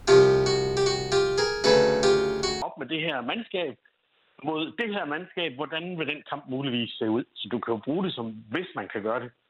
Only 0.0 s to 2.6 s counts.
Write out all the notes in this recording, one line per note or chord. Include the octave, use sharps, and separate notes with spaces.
C2 C3 F3 F4 G4
F#4
G4
F#4
F4 G4
G#4 A#4
D2 C#3 F#3 A4 B4
F4 G4
F#4